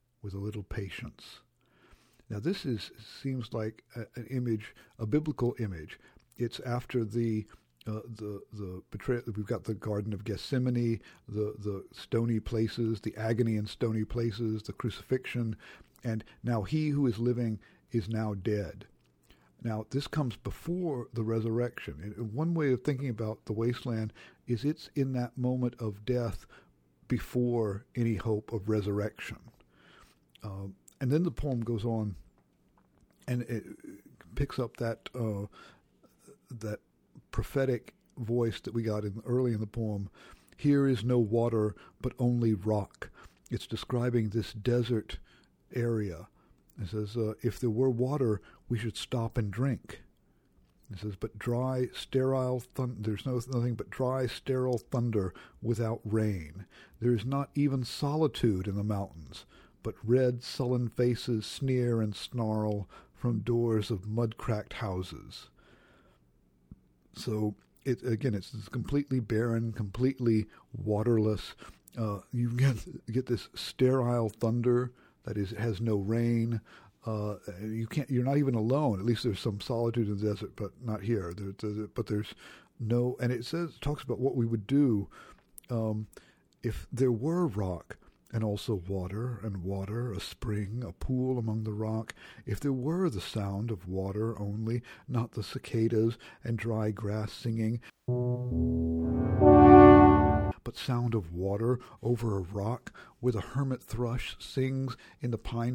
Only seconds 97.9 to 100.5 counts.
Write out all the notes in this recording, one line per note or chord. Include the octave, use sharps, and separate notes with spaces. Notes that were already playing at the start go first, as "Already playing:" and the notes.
B2
E2
F#2 A2 C3
D2 D4 F#4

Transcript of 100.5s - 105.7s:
but sound of water over a rock, where the hermit thrush sings in the pine